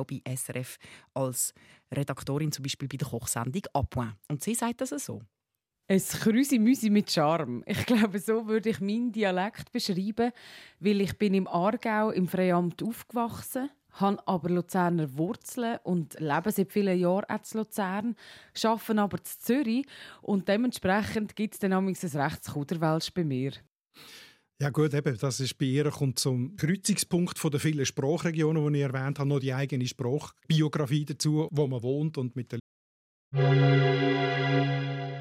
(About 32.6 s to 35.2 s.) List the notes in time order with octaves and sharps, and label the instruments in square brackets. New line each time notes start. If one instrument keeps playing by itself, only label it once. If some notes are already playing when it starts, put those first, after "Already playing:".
[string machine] C#3 G4 B4 F5 G#6 B6